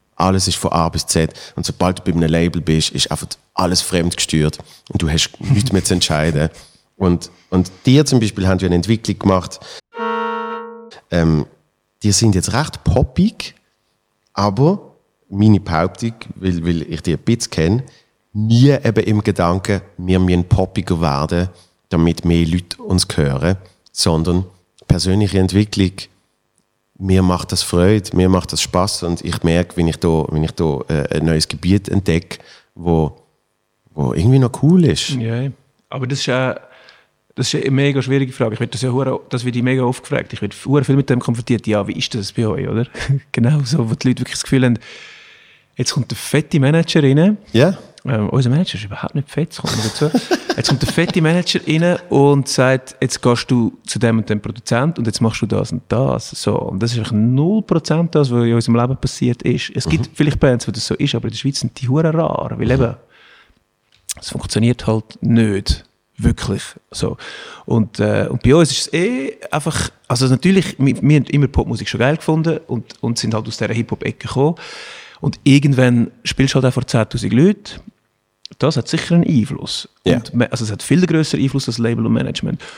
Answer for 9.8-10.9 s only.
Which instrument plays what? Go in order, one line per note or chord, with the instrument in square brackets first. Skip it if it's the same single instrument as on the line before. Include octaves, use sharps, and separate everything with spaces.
[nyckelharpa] A3 A#4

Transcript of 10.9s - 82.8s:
ähm, die sind jetzt recht poppig, aber meine Behauptung, weil, weil ich die ein bisschen kenne, nie eben im Gedanken, wir müssen poppiger werden, damit mehr Leute uns hören, sondern persönliche Entwicklung, mir macht das Freude, mir macht das Spaß und ich merke, wenn ich da, wenn ich da äh, ein neues Gebiet entdecke, wo, wo irgendwie noch cool ist. Ja, aber das ist ja das ist eine mega schwierige Frage. Ich werde das ja hure, das wird mega oft gefragt. Ich werde hure viel mit dem konfrontiert. Ja, wie ist das bei euch, oder? genau so, wo die Leute wirklich das Gefühl haben, jetzt kommt der fette Manager rein. Ja. Ähm, unser Manager ist überhaupt nicht fett, das kommt dazu. jetzt kommt der fette Manager rein und sagt, jetzt gehst du zu dem und dem Produzent und jetzt machst du das und das. So. Und das ist eigentlich 0% das, was in unserem Leben passiert ist. Es gibt vielleicht Bands, wo das so ist, aber in der Schweiz sind die hure rar, weil eben, es funktioniert halt nicht. Wirklich. So. Und, äh, und bei uns ist es eh einfach, also natürlich, wir, wir haben immer Popmusik schon geil gefunden und, und sind halt aus dieser Hip-Hop-Ecke gekommen. Und irgendwann spielst du halt auch vor 10.000 Leuten. Das hat sicher einen Einfluss. Ja. Und, also es hat viel größeren Einfluss als Label und Management.